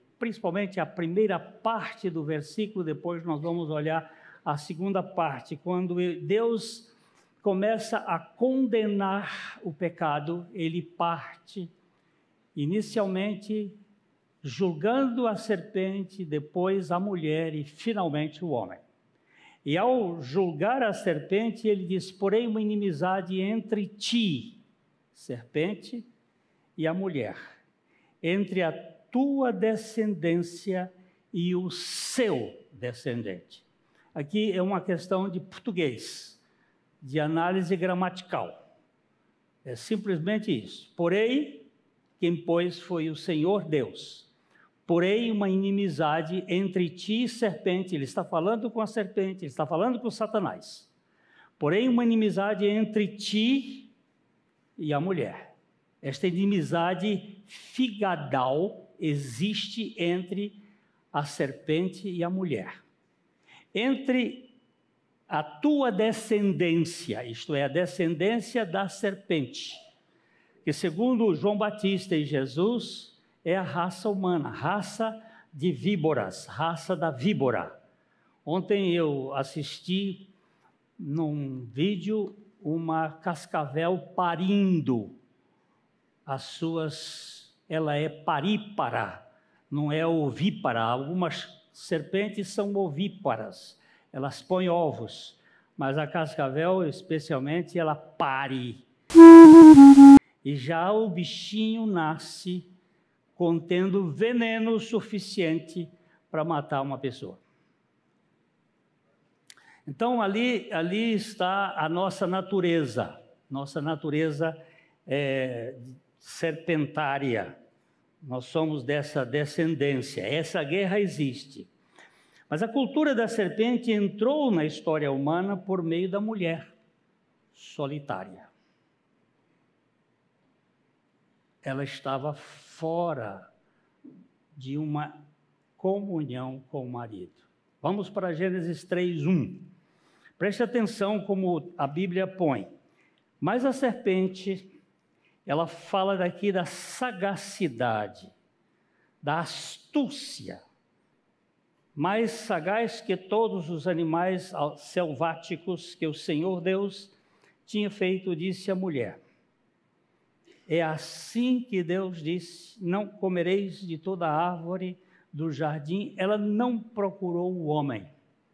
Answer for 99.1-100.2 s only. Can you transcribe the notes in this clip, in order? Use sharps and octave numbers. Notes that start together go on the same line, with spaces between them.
E4
D#4
E4
D#4
C#4
C#4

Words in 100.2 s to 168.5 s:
E já o bichinho nasce contendo veneno suficiente para matar uma pessoa. Então ali, ali está a nossa natureza, nossa natureza é, serpentária. Nós somos dessa descendência. Essa guerra existe. Mas a cultura da serpente entrou na história humana por meio da mulher solitária. Ela estava fora de uma comunhão com o marido. Vamos para Gênesis 3:1. Preste atenção como a Bíblia põe. Mas a serpente, ela fala daqui da sagacidade, da astúcia, mais sagaz que todos os animais selváticos que o Senhor Deus tinha feito, disse a mulher. É assim que Deus disse: Não comereis de toda árvore do jardim. Ela não procurou o homem,